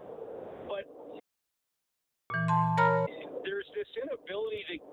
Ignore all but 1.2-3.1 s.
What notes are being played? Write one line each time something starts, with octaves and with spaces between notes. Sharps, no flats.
A#2 E3
A5 C6
A#4 C#5 A#5 B5 F6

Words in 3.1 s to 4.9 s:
there's this inability to